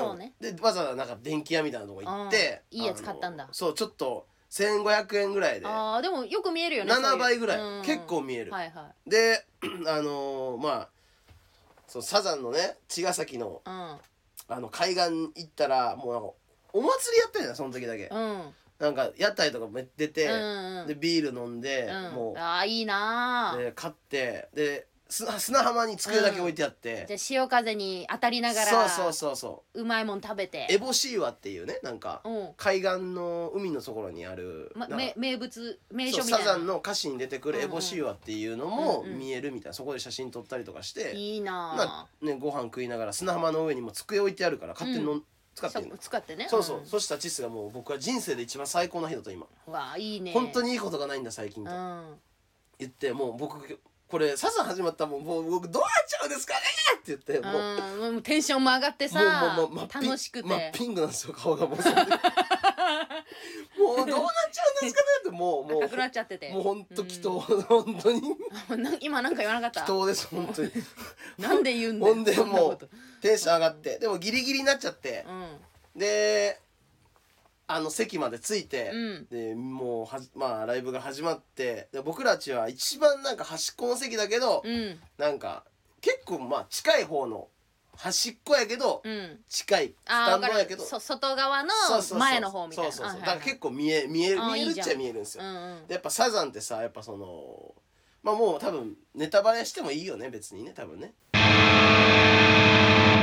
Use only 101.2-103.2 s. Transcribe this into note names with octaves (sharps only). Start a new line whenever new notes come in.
G#2 A3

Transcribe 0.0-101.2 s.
そうね。でわざわざなんか電気屋みたいなとこ行って、うん。いいやつ買ったんだ。そうちょっと1500円ぐらいで。ああでもよく見えるよねそういう。7倍ぐらい。うん。結構見える。はいはい。であのーまあそうサザンのね茅ヶ崎のうん。あの海岸行ったらもうなんかお祭りやったんやその時だけ、うんなんか屋台とかも出て、うんうん。でビール飲んで、うん。もう。ああいいなー。で買ってで砂砂浜に机だけ置いてあって、じゃあ潮風に当たりながらそうそうそうそう。まいもん食べて。エボシーワっていうねなんかうん。海岸の海のところにある、ま、なんかめ名物名そう所みたいな。サザンの歌詞に出てくるエボシーワっていうのもうんうん。見えるみたいな。そこで写真撮ったりとかして、いいなまあね、ご飯食いながら砂浜の上にも机置いてあるから勝手にの、使って使ってね。そうそう、ん。そしたらチスがもう僕は人生で一番最高な人だと今。うわいいね。本当にいいことがないんだ最近と。うん。言ってもう僕これサザン始まったらもうもう僕どうなっちゃうんですかねって言ってもううん。もう。テンションも上がってさもうもうもう真っピン楽しくて、真っピンクなんですよ顔がもうもうどうなっちゃうんですかねってもうもう。赤くなっちゃってて。もう本当祈祷、本当に。な 今なんか言わなかった。祈祷です本当に。なんで言うんだよほんでもうテンション上がって。でもギリギリになっちゃって。うん。であの席まで着いて、うん。でもうはじまあライブが始まって。で僕らちは一番なんか端っこの席だけど、うん。なんか結構まあ近い方の端っこやけど、うん。近い。スタンドやけど。そ外側のそうそうそう前の方みたいな。そうそうそう。だから結構見え見える見えるっちゃいいじゃん。見えるんですよ、うんうん。でやっぱサザンってさやっぱそのまあもう多分ネタバレしてもいいよね別にね多分ね。